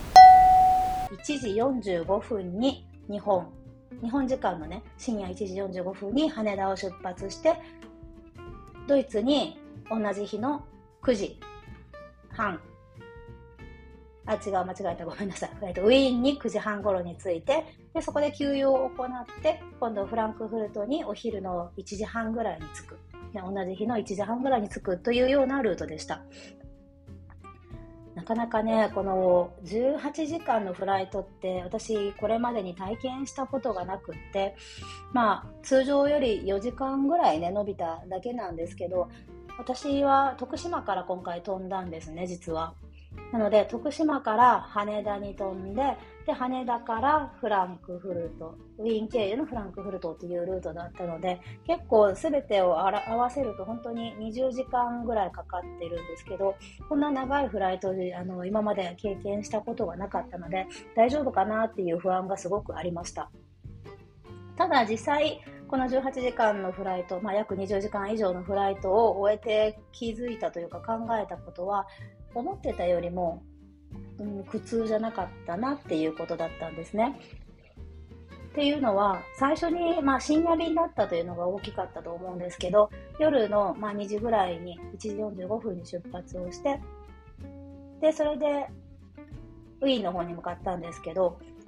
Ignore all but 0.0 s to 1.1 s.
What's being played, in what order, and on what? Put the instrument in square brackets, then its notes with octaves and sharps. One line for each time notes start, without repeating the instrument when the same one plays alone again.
[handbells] F#5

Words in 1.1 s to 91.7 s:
1時45分に日本、日本時間のね、深夜1時45分に羽田を出発して、ドイツに同じ日の 9時 半。あ、違う、間違えた。ごめんなさい。えっと、ウィーンに9時半頃に着いて、で、そこで休養を行っ て、今度フランクフルトにお昼の1時半ぐらいに着く。で同じ日の1時半ぐらいに着くというようなルートでした。なかなかね、この18時間のフライトって私これまでに体験したことがなくって、まあ通常より4時間ぐらいね、伸びただけなんですけど、私は徳島から今回飛んだんですね、実は。なので、徳島から羽田に飛んで、で、羽田からフランクフルト、ウィーン経由のフランクフルトっていうルートだったので、結構全てを合わせると本当に20時間ぐらいかかってるんですけど、こんな長いフライトであの今まで経験したことがなかったので、大丈夫かなっていう不安がすごくありました。ただ実際、この18時間のフライト、まあ、約20時間以上のフライトを終えて気づいたというか考えたことは、思ってたよりも、うん、苦痛じゃなかったなっていうことだったんですね。っていうのは、最初に、まあ、深夜便だったというのが大きかったと思うんですけど、夜の、まあ、2時ぐらいに1時 45分に出発をして、で、それで、ウィーンの方に向かったんですけど、